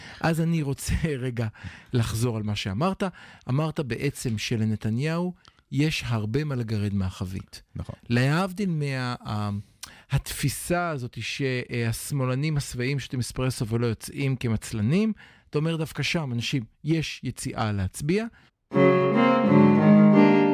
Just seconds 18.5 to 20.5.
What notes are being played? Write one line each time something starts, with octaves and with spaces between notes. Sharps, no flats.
C#3 F#3
A#3 C4
G#2 D3 F#3
D#3 G#3
A#3 D4 G4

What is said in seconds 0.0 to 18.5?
אז אני רוצה רגע לחזור על מה שאמרת. אמרת בעצם שלנתניהו יש הרבה מה לגרד מהחבית. נכון. להבדיל מהתפיסה הזאת שהשמאלנים השבעים שותים אספרסו ולא יוצאים כמצלנים, אתה אומר דווקא שם, אנשים, יש יציאה להצביע,